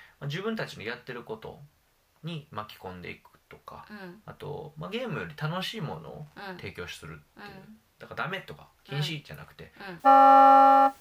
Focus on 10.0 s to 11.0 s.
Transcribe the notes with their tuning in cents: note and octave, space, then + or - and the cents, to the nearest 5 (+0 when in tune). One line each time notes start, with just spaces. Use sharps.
C#4 -35 D5 +0